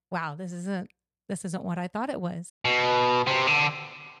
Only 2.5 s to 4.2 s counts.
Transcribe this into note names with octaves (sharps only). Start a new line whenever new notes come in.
B2
C3
D3